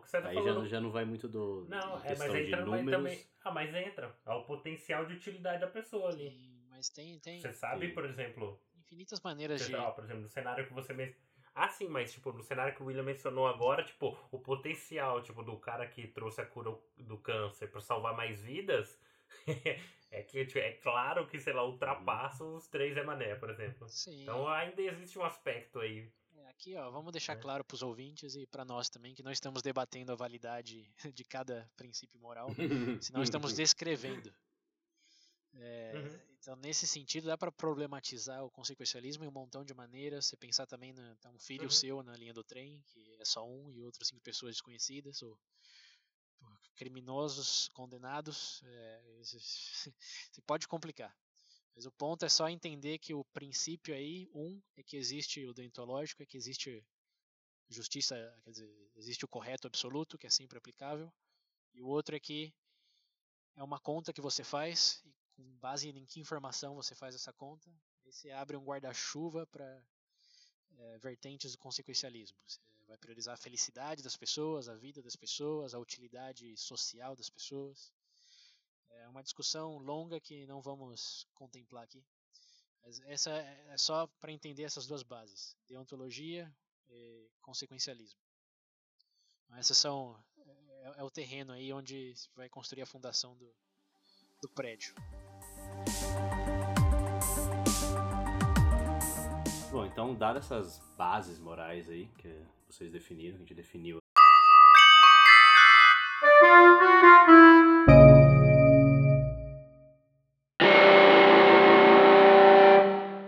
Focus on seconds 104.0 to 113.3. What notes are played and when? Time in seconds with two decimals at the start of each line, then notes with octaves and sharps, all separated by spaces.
104.16 D6 D#6 B6
104.75 G6 C#7 F#7
105.03 C#6 C#7
105.26 E6 A6 B6 C7
105.55 F#6 G6
106.24 D5
106.43 F4
106.80 F#4
107.03 F4
107.28 E4
107.87 A#1 C#3 D#5 D7
110.61 E3 G3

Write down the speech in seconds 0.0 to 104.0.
que você tá aí falando. já, já não vai muito do. Não, é, mas entra números. também. Ah, mas entra. É o potencial de utilidade da pessoa ali. Sim, mas tem. tem você sabe, por exemplo. Infinitas maneiras de. Ó, por exemplo, no cenário que você mesmo ah, sim, mas tipo, no cenário que o William mencionou agora, tipo, o potencial, tipo, do cara que trouxe a cura do câncer para salvar mais vidas, é que tipo, é claro que, sei lá, ultrapassa os três Emané, por exemplo. Sim. Então ainda existe um aspecto aí. Aqui, ó, vamos deixar é. claro para os ouvintes e para nós também que nós estamos debatendo a validade de cada princípio moral, senão estamos descrevendo. É, uhum. Então, nesse sentido, dá para problematizar o consequencialismo em um montão de maneiras. Você pensar também na tá um filho uhum. seu na linha do trem, que é só um, e outras cinco pessoas desconhecidas, ou criminosos condenados. É, você pode complicar. Mas o ponto é só entender que o princípio aí, um, é que existe o deontológico, é que existe justiça, quer dizer, existe o correto absoluto, que é sempre aplicável, e o outro é que é uma conta que você faz e com base em que informação você faz essa conta. Aí você abre um guarda-chuva para é, vertentes do consequencialismo. Você vai priorizar a felicidade das pessoas, a vida das pessoas, a utilidade social das pessoas. É uma discussão longa que não vamos contemplar aqui. Mas essa é só para entender essas duas bases: deontologia e consequencialismo. Essas são é, é o terreno aí onde vai construir a fundação do, do prédio. Bom, então, dadas essas bases morais aí que vocês definiram, que a gente definiu